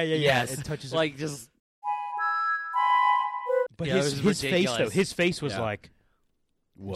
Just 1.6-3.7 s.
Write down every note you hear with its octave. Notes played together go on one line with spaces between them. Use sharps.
G#5 B5
E6 G#6
G5 G#5 B5 C6
B4 C5